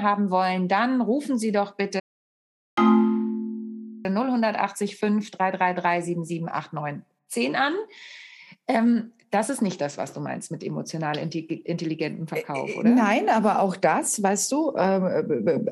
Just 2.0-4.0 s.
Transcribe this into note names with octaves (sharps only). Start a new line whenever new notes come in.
A3 C4 F4 G#5 D#6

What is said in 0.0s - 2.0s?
haben wollen, dann rufen Sie doch bitte